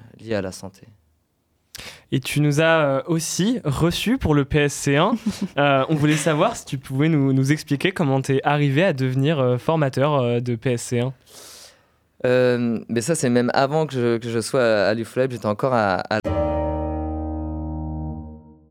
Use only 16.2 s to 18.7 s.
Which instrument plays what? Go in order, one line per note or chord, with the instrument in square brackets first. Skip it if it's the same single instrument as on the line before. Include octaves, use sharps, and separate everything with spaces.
[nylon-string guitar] D#2 D#3 D5